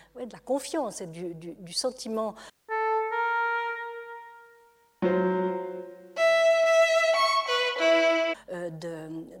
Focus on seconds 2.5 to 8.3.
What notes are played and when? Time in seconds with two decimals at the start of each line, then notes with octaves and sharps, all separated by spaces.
2.70 A4
3.12 A#4
5.02 F#3 F4 C5
6.17 E5
6.65 E5
7.16 C#6
7.49 B4
7.79 E4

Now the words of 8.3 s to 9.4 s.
de,